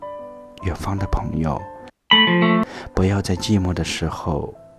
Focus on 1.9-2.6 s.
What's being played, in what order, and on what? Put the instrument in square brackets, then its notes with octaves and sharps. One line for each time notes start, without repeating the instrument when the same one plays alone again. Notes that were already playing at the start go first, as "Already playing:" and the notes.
[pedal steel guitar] A3 B5
F3
A3